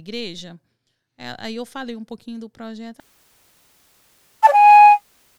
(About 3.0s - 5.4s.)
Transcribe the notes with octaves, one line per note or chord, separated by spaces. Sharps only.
A5
D5
G#5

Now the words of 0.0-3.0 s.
igreja? É, aí eu falei um pouquinho do projeto.